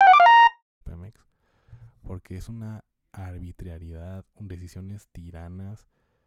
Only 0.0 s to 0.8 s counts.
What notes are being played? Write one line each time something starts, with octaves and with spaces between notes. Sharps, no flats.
G5
F#5
D6
F5
A#5